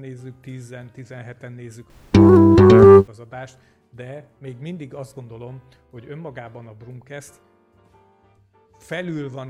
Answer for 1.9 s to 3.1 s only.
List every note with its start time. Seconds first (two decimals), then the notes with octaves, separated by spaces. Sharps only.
2.15 G2 E4
2.29 F#4
2.36 E4
2.58 G2 F#4
2.70 A2
2.79 G2 G4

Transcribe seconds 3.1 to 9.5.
az adást, de még mindig azt gondolom, hogy önmagában a Brumcast felül van